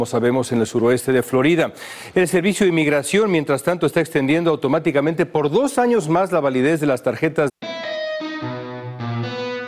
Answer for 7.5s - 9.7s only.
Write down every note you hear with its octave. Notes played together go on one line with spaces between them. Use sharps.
E4
D#5
D#4
B2
A#2
B3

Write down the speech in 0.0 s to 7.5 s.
sabemos, en el suroeste de Florida. El Servicio de Inmigración, mientras tanto, está extendiendo automáticamente por dos años más la validez de las tarjetas